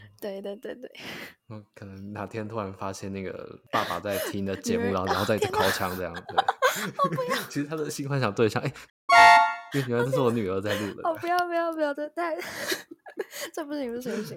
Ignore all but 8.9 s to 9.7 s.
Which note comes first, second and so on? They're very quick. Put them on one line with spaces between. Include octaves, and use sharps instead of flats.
C#6 F5 A#5 A5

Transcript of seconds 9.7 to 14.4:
原来这是我女儿在录的，哦不要不要不要，这太。这不行不行不行！